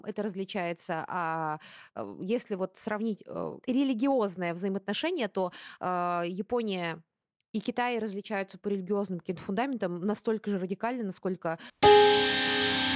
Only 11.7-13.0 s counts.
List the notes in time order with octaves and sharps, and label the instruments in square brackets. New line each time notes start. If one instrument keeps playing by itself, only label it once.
[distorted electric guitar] C4 D4 [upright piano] G#4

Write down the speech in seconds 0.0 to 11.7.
это различается. А если вот сравнить религиозное взаимоотношение, то э, Япония и Китай различаются по религиозным каким-то фундаментам настолько же радикально, насколько